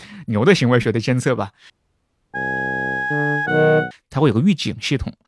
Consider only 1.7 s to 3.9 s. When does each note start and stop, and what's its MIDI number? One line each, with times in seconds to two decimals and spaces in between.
2.35 3.03 36
2.35 3.46 80
3.10 3.37 50
3.47 3.84 35
3.47 3.78 51
3.47 3.85 78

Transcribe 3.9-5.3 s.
它会有个预警系统，